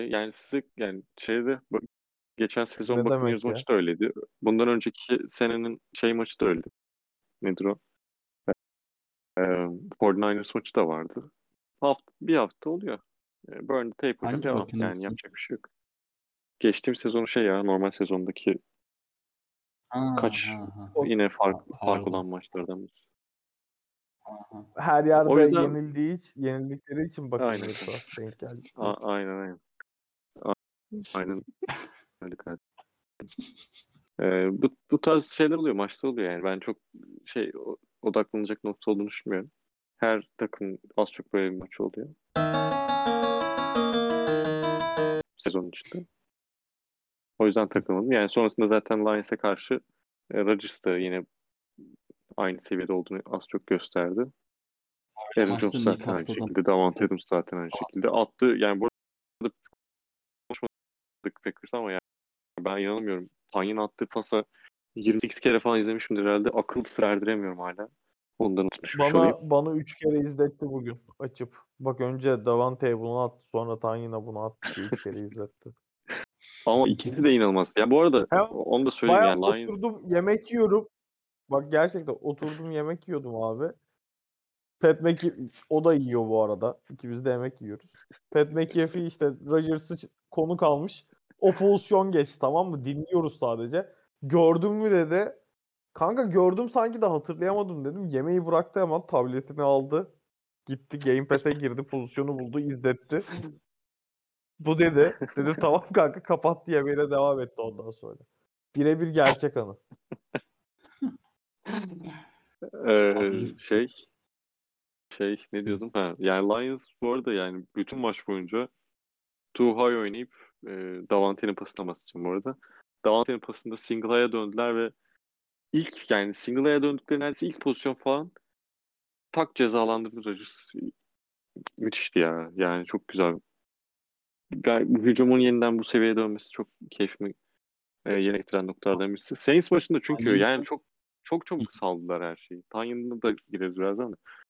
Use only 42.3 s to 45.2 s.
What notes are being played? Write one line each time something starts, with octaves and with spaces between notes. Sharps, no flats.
D#3 E5
C#4
C#4
C#4
A#3
C#4
E4
C#4
A#3 D#5
A#3
E4
D#3
D#3
E4
E4
D#3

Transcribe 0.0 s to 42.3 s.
Yani size yani şeyde geçen sezon Ne Buccaneers maçı da öyleydi. Bundan önceki senenin şey maçı da öyleydi. Nedir o? Ee, 49ers maçı da vardı. Hafta, bir hafta oluyor. Ee, Burn Hangi devam. Yani yapacak bir şey yok. Geçtiğim sezonu şey ya normal sezondaki Ha, kaç- ha, ha, yine fark, Pardon. fark olan maçlardan ha, ha. Her yerde O yüzden- yenildiği için, yenildikleri için bakın Aynen. mesela denk geldi. A- aynen aynen. A- aynen. Ee, bu, bu tarz şeyler oluyor, maçta oluyor yani. Ben çok şey o- odaklanacak nokta olduğunu düşünmüyorum. Her takım az çok böyle bir maç oluyor